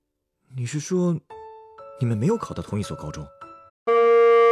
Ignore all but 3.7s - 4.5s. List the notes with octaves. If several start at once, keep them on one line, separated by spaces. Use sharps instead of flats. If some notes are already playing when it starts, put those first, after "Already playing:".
A#3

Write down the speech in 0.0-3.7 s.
你是说，你们没有考到同一所高中？